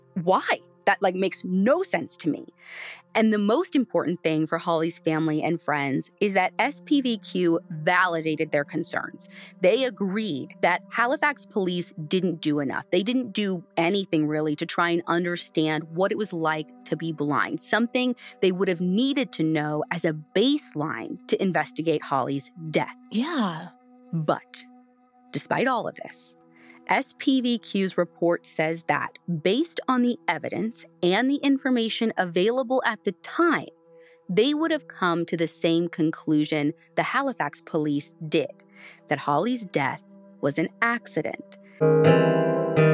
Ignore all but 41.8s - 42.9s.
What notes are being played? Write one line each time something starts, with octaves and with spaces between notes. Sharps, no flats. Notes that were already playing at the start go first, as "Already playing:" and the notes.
Already playing: D#3 G#3 C#4
E3 G3 C4
D#3 G3